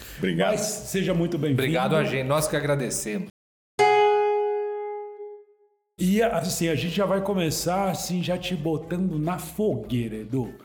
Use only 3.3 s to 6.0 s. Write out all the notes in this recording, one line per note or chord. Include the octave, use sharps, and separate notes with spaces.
G#4 F#5